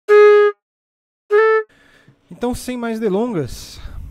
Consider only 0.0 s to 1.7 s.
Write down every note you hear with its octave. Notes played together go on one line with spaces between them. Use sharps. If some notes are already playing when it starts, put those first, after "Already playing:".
G#4
G#4
A4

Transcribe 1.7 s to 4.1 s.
Então, sem mais delongas,